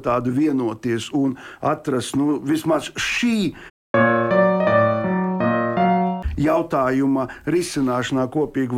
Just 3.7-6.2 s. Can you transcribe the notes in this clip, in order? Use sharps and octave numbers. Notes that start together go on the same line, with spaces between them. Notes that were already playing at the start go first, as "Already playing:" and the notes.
A#2 C#5
F#3 D5
D#5
A2 D5
F#3
A#2 D#5
F#3 F5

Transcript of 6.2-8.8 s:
jautājuma risināšanā kopīgu